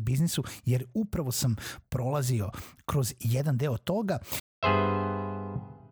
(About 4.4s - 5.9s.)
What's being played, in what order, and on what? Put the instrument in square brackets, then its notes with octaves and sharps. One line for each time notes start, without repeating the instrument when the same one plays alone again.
[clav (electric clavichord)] G2 B3 G#4 C5 E5